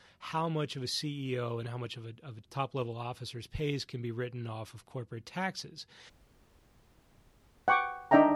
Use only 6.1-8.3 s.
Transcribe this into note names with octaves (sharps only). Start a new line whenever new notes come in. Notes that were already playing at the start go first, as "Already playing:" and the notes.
F#5 G5 C#6 D6
D4 D#4 D5 E5 G5 A#5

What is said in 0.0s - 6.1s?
how much of a CEO and how much of a, of a top level officer's pays can be written off of corporate taxes.